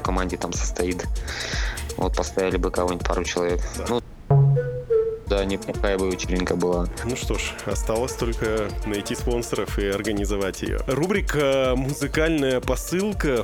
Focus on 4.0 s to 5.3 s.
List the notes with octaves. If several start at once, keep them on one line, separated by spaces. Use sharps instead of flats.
C#3
C3 B4
A#4
A4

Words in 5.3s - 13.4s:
да, неплохая бы вечеринка была. Ну что ж, осталось только найти спонсоров и организовать ее. Рубрика «Музыкальная посылка»,